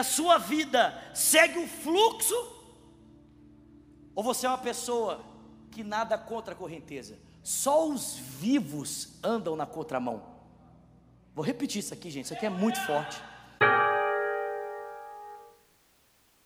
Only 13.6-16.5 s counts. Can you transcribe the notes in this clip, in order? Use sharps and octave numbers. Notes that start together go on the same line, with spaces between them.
G#4 A#4 D5 G5